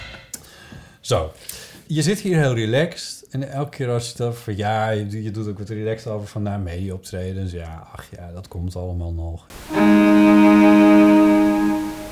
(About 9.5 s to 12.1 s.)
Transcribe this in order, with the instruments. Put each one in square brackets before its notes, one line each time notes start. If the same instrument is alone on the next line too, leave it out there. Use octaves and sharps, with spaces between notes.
[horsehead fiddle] G#3 D#4